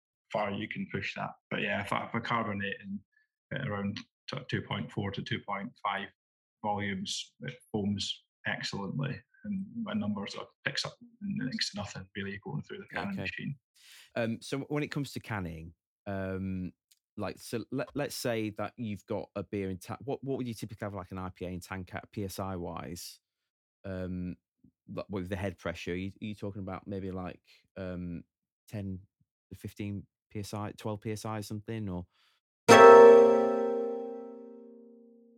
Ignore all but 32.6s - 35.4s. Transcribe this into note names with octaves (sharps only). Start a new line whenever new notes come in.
A#3 C4 G4 A4 C#5 E5